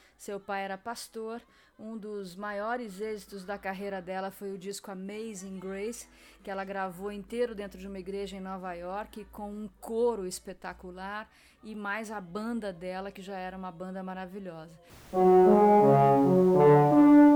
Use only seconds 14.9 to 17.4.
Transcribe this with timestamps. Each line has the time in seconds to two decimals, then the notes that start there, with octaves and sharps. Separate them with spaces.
15.14 F#3
15.45 G#3
15.81 C#3
16.24 F#3
16.55 D3
16.92 D4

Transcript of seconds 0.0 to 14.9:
Seu pai era pastor. Um dos maiores êxitos da carreira dela foi o disco Amazing Grace, que ela gravou inteiro dentro de uma igreja em Nova York, com um coro espetacular e mais a banda dela, que já era uma banda maravilhosa.